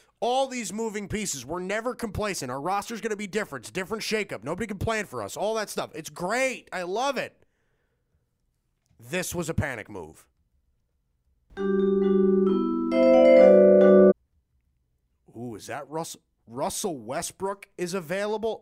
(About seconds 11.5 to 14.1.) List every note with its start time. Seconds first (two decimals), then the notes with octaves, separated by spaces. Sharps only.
11.57 G3 D4 F#4 G4
11.79 G4
12.02 G3 D4 F#4
12.47 B3 E4
12.92 B3 E4 C5 E5
13.03 C5 E5
13.14 D5 F#5
13.25 C5 E5
13.36 G3 D4 F#4 B4 D5
13.81 G3 D4 F#4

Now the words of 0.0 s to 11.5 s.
all these moving pieces. We're never complacent. Our roster's gonna be different. It's different shakeup. Nobody can plan for us. All that stuff. It's great. I love it. This was a panic move.